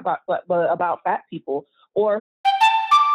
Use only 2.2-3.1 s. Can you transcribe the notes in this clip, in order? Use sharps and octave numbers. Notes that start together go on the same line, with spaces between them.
G5
A5
D6